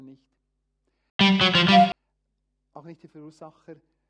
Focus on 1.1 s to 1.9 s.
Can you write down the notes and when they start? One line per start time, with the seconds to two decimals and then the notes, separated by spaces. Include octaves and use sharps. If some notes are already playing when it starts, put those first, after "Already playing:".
1.21 G3
1.41 F#3
1.55 F3
1.68 G3
1.72 F5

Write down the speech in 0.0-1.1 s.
er nicht.